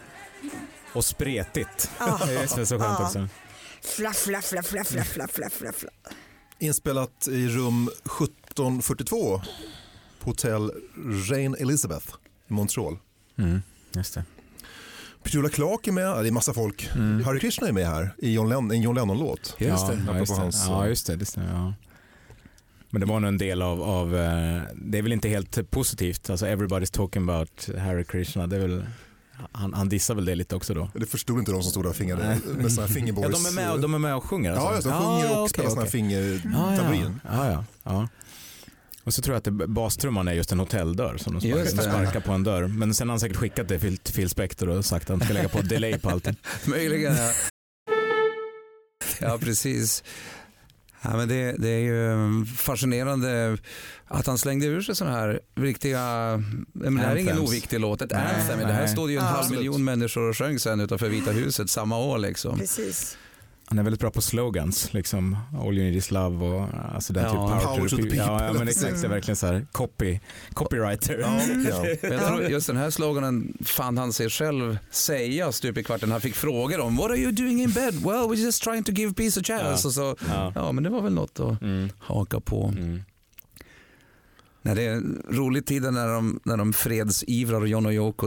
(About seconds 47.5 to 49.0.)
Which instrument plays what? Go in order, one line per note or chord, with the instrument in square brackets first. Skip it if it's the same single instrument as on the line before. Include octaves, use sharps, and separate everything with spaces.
[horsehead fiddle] A4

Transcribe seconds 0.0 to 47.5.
Och spretigt. Ja. Det är så skönt Ja. också. Flaff, flaff, flaff, flaff, flaff, flaff, flaff, flaff, flaff. Inspelat i rum 1742 på hotell Reine Elizabeth i Montreal. Mm, just det. Petula Clark är med, det är massa folk. Harry Krishna är med här i John Lennon, en John Lennon-låt. Just ja, det. Ja, just det. hans, Ja, just det. det stämmer, ja. Men det var nog en del av, av, eh, det är väl inte helt positivt, alltså everybody's talking about Harry Krishna, det är väl, han, han dissar väl det lite också då. Det förstod inte de som stod där och fingrade med såna här Ja, de är med och, de är med och sjunger alltså? Ja, just det. de sjunger och okej, spelar såna här okej. fingertamburin. Ja, ja. Ja, ja. Och så tror jag att det, bastrumman är just en hotelldörr som de sparkar, sparkar på en dörr. Men sen har han säkert skickat det till, Phil Spector och sagt att han ska lägga på delay på allting. Möjligen, ja.